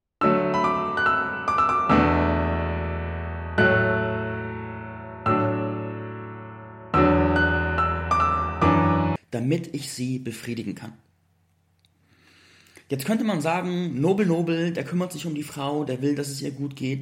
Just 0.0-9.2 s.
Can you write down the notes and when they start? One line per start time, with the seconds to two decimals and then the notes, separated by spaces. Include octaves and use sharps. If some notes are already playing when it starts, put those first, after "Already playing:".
0.21 D3 F#3 A3 E6
0.54 B5
0.64 D6
0.97 F#6
1.06 E6
1.48 D6
1.58 E6
1.69 D6
1.89 E2 B2 A3 D4 E6
3.58 A2 F#3 A3 F#6
5.26 A2 F#3 D4 E6
6.94 E2 D3 F#3 D4 E6
7.36 F#6
7.78 E6
8.11 D6
8.20 E6
8.62 F#2 E3 D4 D6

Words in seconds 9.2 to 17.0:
damit ich sie befriedigen kann. Jetzt könnte man sagen, Nobel Nobel, der kümmert sich um die Frau, der will, dass es ihr gut geht,